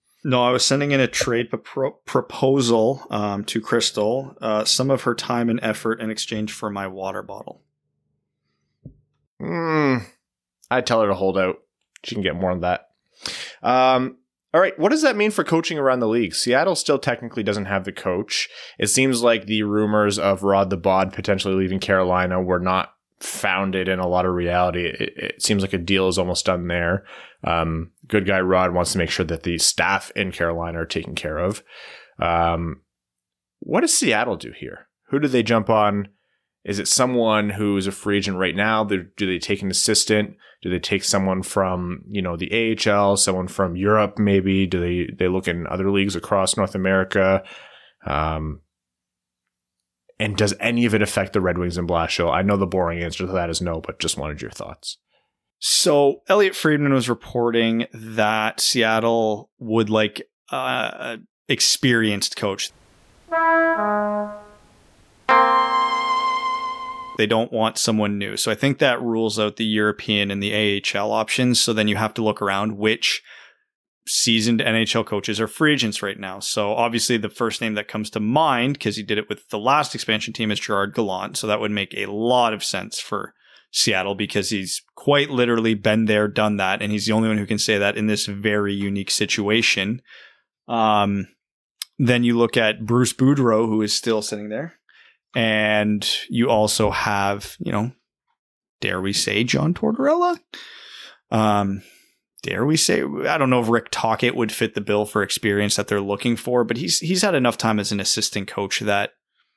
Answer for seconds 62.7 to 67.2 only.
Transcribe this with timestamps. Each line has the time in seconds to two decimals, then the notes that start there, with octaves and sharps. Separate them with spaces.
63.31 E4
63.76 G#3
65.29 A#3 C4 C6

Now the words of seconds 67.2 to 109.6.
They don't want someone new. So I think that rules out the European and the AHL options. So then you have to look around which seasoned NHL coaches are free agents right now. So obviously the first name that comes to mind, because he did it with the last expansion team, is Gerard Gallant. So that would make a lot of sense for Seattle because he's quite literally been there, done that, and he's the only one who can say that in this very unique situation. Um, then you look at Bruce Boudreau, who is still sitting there, and you also have, you know, dare we say John Tortorella? Um, dare we say I don't know if Rick Tocchet would fit the bill for experience that they're looking for, but he's he's had enough time as an assistant coach that